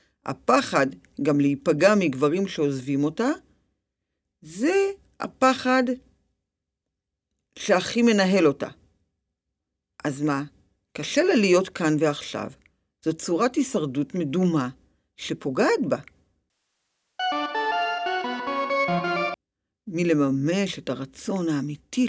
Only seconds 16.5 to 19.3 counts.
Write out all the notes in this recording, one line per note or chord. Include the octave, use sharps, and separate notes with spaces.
F#5
D4
A4
F5
F#4
B3
C#4
C#5
F3
F4
D5